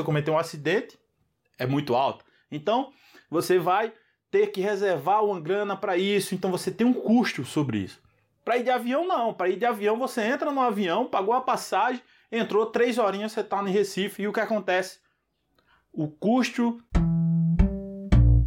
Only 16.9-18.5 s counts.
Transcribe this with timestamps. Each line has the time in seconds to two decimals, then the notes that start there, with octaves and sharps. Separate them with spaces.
16.95 E3
17.59 G3
18.12 A#1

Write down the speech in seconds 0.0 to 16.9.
cometer um acidente é muito alta. Então, você vai ter que reservar uma grana para isso, então você tem um custo sobre isso. Para ir de avião, não. Para ir de avião, você entra no avião, pagou a passagem, entrou três horinhas, você está em Recife, e o que acontece? O custo